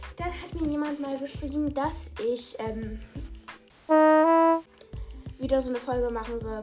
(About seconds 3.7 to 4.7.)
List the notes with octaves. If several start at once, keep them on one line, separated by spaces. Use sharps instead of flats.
D#4
E4